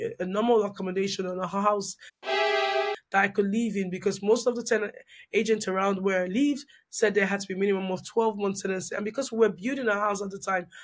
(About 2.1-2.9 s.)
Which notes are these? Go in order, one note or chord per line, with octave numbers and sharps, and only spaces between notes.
G4 G#4 E5